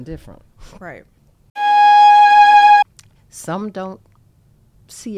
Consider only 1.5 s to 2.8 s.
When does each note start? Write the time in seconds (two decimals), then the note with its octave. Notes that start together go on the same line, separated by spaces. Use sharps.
1.62 G#5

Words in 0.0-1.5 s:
different. Right.